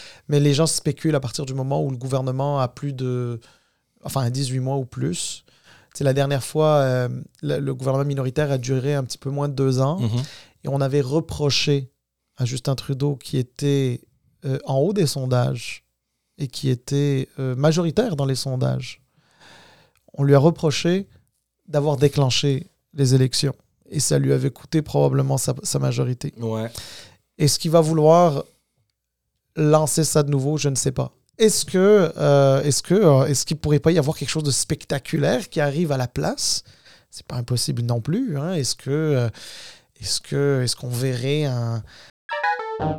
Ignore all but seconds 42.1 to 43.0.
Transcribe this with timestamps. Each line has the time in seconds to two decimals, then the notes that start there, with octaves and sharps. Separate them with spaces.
42.29 D5 A#5 E6 G#6
42.43 B4 G#5 F#6 A#6
42.59 A4
42.79 A1 G2 D#3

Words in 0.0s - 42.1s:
Mais les gens spéculent à partir du moment où le gouvernement a plus de. Enfin, 18 mois ou plus. C'est la dernière fois, euh, le, le gouvernement minoritaire a duré un petit peu moins de deux ans. Mhm. Et on avait reproché à Justin Trudeau, qui était euh, en haut des sondages et qui était euh, majoritaire dans les sondages, on lui a reproché d'avoir déclenché les élections. Et ça lui avait coûté probablement sa, sa majorité. Ouais. Est-ce qu'il va vouloir lancer ça de nouveau, je ne sais pas. Est-ce que euh, est-ce que euh, est-ce qu'il pourrait pas y avoir quelque chose de spectaculaire qui arrive à la place? C'est pas impossible non plus. Hein. Est-ce que euh, est-ce que est-ce qu'on verrait un,